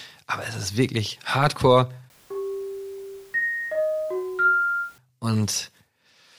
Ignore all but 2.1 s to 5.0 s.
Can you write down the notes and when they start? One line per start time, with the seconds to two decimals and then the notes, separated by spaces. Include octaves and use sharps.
2.30 G4
3.34 A#6
3.71 D#5
4.10 F#4
4.39 F6